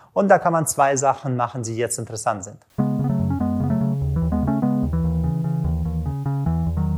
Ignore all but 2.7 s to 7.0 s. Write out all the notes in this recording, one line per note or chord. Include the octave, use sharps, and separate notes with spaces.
C#3 G#3 B3
C#3
B3
F#3 A3
F#2
C#4
F#2 G#3 B3
C#3 B3
F#3 A3
C#3
D#2
E3
D#2
G#3 B3
C#3
A3 C#4
C#3 G#3 B3
D#2
E3
D#2
C#3
C#3
D#2
D#2
C#3
C#3
E2 E3
E2
D#3 F#3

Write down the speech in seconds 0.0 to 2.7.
Und da kann man zwei Sachen machen, die jetzt interessant sind.